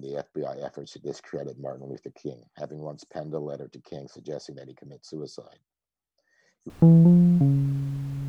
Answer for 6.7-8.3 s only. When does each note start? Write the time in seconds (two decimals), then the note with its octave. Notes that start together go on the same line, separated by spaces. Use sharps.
6.82 E3
7.05 F3
7.41 C#3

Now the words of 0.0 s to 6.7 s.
the FBI efforts to discredit Martin Luther King, having once penned a letter to King suggesting that he commit suicide. He